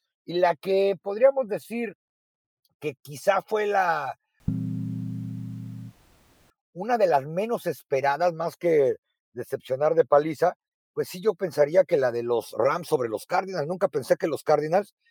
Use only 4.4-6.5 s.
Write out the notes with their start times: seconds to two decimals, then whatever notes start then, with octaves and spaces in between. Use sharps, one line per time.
4.48 A#2 E3 G3 C4